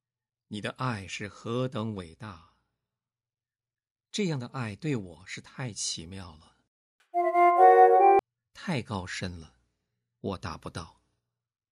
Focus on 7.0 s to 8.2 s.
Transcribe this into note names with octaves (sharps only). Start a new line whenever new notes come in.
F4 F5
E5
F4 F5
F#4 A#4 C#5 F#5
F#5
F4 G4 G5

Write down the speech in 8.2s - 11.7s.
太高深了，我达不到。